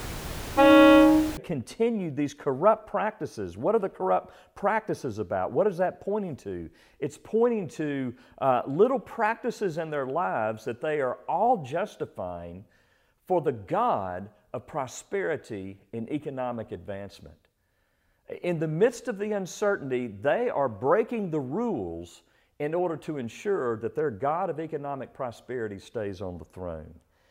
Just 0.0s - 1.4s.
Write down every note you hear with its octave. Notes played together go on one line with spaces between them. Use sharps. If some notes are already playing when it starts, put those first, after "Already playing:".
C#4 D#4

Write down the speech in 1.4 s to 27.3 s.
continued these corrupt practices. What are the corrupt practices about? What is that pointing to? It's pointing to uh, little practices in their lives that they are all justifying for the God of prosperity and economic advancement. In the midst of the uncertainty, they are breaking the rules in order to ensure that their God of economic prosperity stays on the throne.